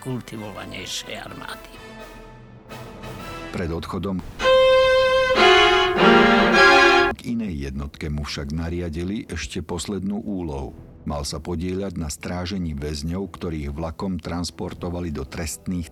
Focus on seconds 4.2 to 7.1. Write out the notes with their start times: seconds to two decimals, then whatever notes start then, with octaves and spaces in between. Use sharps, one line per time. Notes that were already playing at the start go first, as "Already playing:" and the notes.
4.39 C5
5.35 F4 F#4 G#4
5.96 F3 G3 G#3 A#3
6.54 C#4 F4 G4 G#5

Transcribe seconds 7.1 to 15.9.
k inej jednotke mu však nariadili ešte poslednú úlohu. Mal sa podieľať na strážení väzňov, ktorých vlakom transportovali do trestných